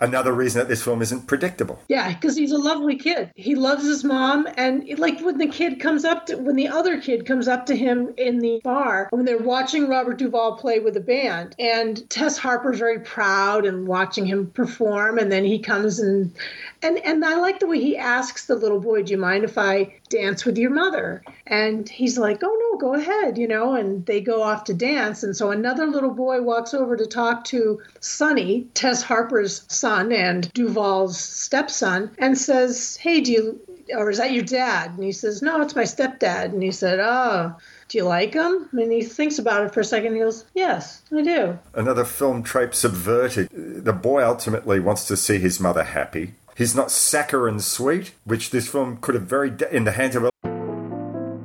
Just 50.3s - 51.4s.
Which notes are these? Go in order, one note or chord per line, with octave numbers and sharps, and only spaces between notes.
A2 F3 B3 F4 A4
A4
E4 G#4
D4 F4
C4 E4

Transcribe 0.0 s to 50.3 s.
Another reason that this film isn't predictable. Yeah, because he's a lovely kid. He loves his mom. And like when the kid comes up to, when the other kid comes up to him in the bar, when they're watching Robert Duvall play with the band, and Tess Harper's very proud and watching him perform, and then he comes and and and I like the way he asks the little boy, "Do you mind if I dance with your mother?" And he's like, "Oh no, go ahead," you know. And they go off to dance, and so another little boy walks over to talk to Sonny, Tess Harper's son and Duvall's stepson, and says, "Hey, do you?" Or is that your dad? And he says, No, it's my stepdad. And he said, Oh, do you like him? And he thinks about it for a second. He goes, Yes, I do. Another film trope subverted. The boy ultimately wants to see his mother happy. He's not saccharine sweet, which this film could have very, in the hands of a